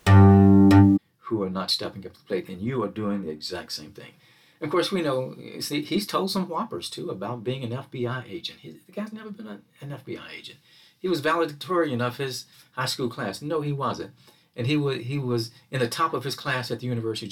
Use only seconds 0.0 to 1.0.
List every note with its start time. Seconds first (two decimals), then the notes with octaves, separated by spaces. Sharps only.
0.06 G2
0.71 G2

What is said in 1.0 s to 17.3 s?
who are not stepping up to the plate and you are doing the exact same thing of course we know see, he's told some whoppers too about being an fbi agent he, the guy's never been a, an fbi agent he was valedictorian of his high school class no he wasn't and he was he was in the top of his class at the university of